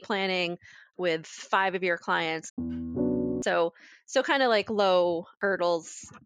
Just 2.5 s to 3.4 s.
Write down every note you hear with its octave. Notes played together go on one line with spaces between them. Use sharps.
E2
C#3 F#3 B3 D4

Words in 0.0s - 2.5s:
planning with five of your clients.